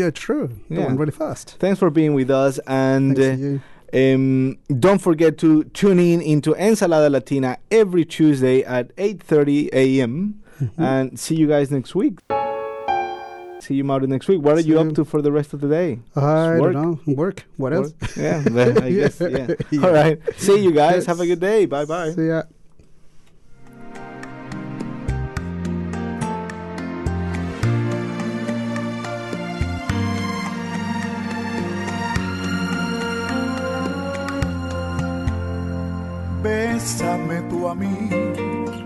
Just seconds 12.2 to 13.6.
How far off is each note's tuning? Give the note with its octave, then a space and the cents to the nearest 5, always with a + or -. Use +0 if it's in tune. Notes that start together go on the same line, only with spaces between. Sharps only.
A4 +0 C#5 +0 G#5 +0
F4 +35 G5 +0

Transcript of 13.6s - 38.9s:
See you Mauro next week. What are Mm-hmm. See you up to for the rest of the day? I work. don't know. Work. What else? Yeah, I guess. Yeah. Yeah. All right. See you guys. Have a good day. Bye bye. See ya. Tú a mí,